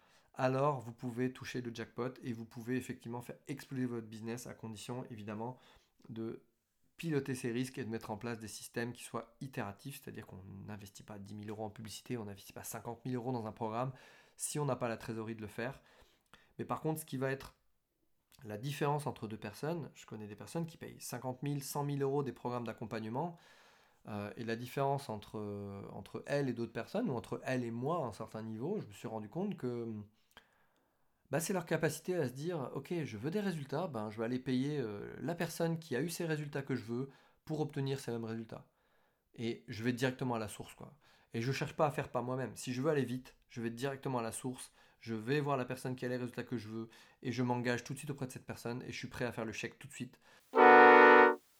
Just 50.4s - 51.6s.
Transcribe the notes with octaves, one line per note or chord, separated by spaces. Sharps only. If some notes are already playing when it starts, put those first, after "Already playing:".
B3 D4 F#4 A4 A#4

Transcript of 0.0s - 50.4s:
alors vous pouvez toucher le jackpot et vous pouvez effectivement faire exploser votre business à condition évidemment de piloter ces risques et de mettre en place des systèmes qui soient itératifs, c'est-à-dire qu'on n'investit pas 10 000 euros en publicité, on n'investit pas 50 000 euros dans un programme si on n'a pas la trésorerie de le faire. Mais par contre, ce qui va être la différence entre deux personnes, je connais des personnes qui payent 50 000, 100 000 euros des programmes d'accompagnement, euh, et la différence entre, entre elle et d'autres personnes, ou entre elle et moi à un certain niveau, je me suis rendu compte que bah, c'est leur capacité à se dire, ok, je veux des résultats, ben, je vais aller payer euh, la personne qui a eu ces résultats que je veux pour obtenir ces mêmes résultats. Et je vais directement à la source, quoi. Et je ne cherche pas à faire par moi-même. Si je veux aller vite, je vais directement à la source, je vais voir la personne qui a les résultats que je veux, et je m'engage tout de suite auprès de cette personne, et je suis prêt à faire le chèque tout de suite